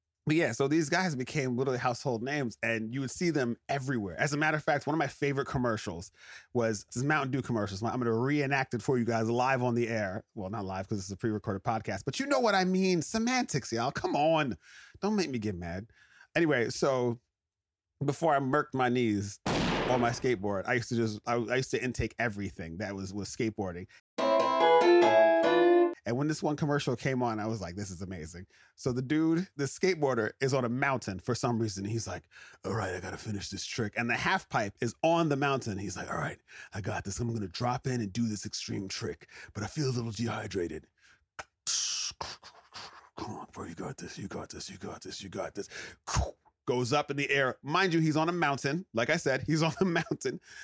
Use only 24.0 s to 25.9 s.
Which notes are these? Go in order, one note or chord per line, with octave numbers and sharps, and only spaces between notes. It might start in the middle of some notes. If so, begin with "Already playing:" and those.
A2 C4 E4
C4 E4
E3 G#4 B4
F4 A4
A2 E4 G#4
E3 D4 F4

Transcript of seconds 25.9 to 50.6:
And when this one commercial came on, I was like, this is amazing. So the dude, the skateboarder, is on a mountain for some reason. He's like, all right, I gotta finish this trick. And the half pipe is on the mountain. He's like, all right, I got this. I'm gonna drop in and do this extreme trick, but I feel a little dehydrated. Come on, bro, you got this, you got this, you got this, you got this goes up in the air. Mind you, he's on a mountain. Like I said, he's on a mountain